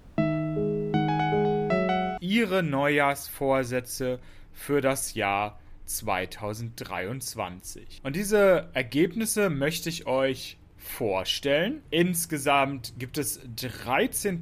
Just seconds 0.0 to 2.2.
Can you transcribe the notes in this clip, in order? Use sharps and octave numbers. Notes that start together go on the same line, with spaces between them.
D#3 E5
G#3
D#3 F#5
G#5
F#5
G#3
F#5
F#3 E5
F#5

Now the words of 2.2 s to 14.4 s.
ihre Neujahrsvorsätze für das Jahr 2023. Und diese Ergebnisse möchte ich euch vorstellen. Insgesamt gibt es 13